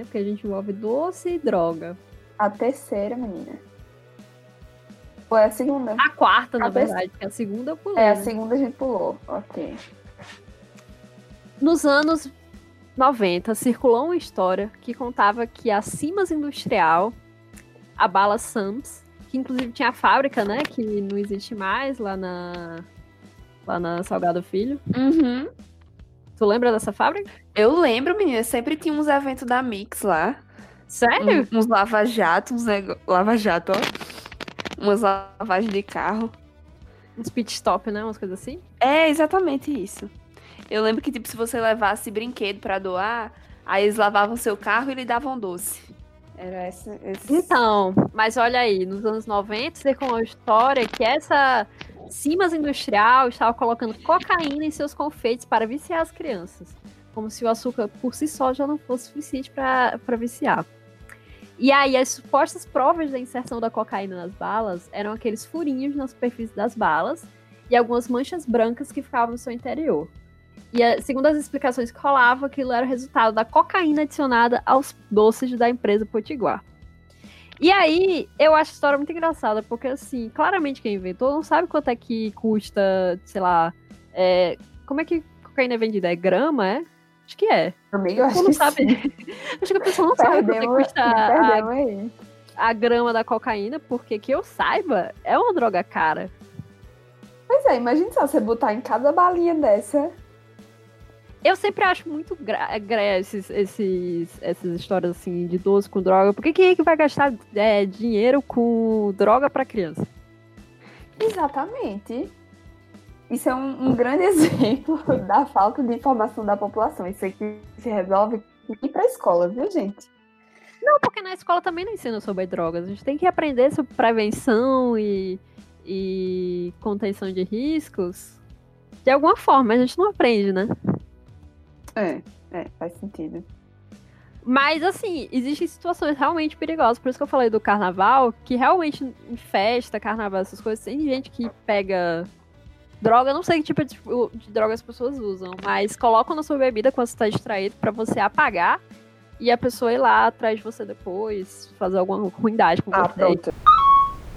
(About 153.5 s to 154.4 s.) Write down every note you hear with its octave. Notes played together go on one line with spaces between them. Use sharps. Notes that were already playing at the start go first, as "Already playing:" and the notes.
D#6
E6
C#6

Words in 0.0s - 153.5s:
Porque a gente envolve doce e droga. A terceira, menina. Ou é a segunda? A quarta, na terceira. verdade, porque a segunda eu pulei. É, a né? segunda a gente pulou. Ok. Nos anos 90, circulou uma história que contava que a Simas Industrial, a bala Sams, que inclusive tinha a fábrica, né, que não existe mais lá na lá na Salgado Filho. Uhum. Tu lembra dessa fábrica? Eu lembro, menina, sempre tinha uns eventos da Mix lá. Sério? Um- uns lava-jato, uns nego... lava-jato, ó. Umas lavagens de carro. Uns pit stop, né, umas coisas assim? É exatamente isso. Eu lembro que, tipo, se você levasse brinquedo pra doar, aí eles lavavam seu carro e lhe davam doce. Era essa. Esse... Então, mas olha aí, nos anos 90 circulou a história que essa Simas Industrial estava colocando cocaína em seus confeitos para viciar as crianças. Como se o açúcar por si só já não fosse suficiente para viciar. E aí, as supostas provas da inserção da cocaína nas balas eram aqueles furinhos na superfície das balas e algumas manchas brancas que ficavam no seu interior. E eh, segundo as explicações que rolavam, aquilo era o resultado da cocaína adicionada aos doces da empresa Potiguar. E aí, eu acho a história muito engraçada, porque assim, claramente quem inventou não sabe quanto é que custa, sei lá, é, como é que cocaína é vendida? É grama, é? Acho que é. Amigo, eu acho não que sabe. acho que a pessoa não sabe quanto é que custa a, a grama da cocaína, porque que eu saiba, é uma droga cara. Pois é, imagina só você botar em cada balinha dessa. Eu sempre acho muito gra gra esses, esses, essas histórias assim de doce com droga. Por que quem é que vai gastar é, dinheiro com droga pra criança? Exatamente. Isso é um, um grande exemplo da falta de informação da população. Isso aqui se resolve ir pra escola, viu, gente? Não, porque na escola também não ensina sobre drogas. A gente tem que aprender sobre prevenção e, e contenção de riscos de alguma forma. A gente não aprende, né? É, é, faz sentido. Mas, assim, existem situações realmente perigosas. Por isso que eu falei do carnaval, que realmente em festa, carnaval, essas coisas, tem gente que pega droga, eu não sei que tipo de, de droga as pessoas usam, mas colocam na sua bebida quando você tá distraído pra você apagar e a pessoa ir lá atrás de você depois, fazer alguma ruindade com Ah, você. pronto.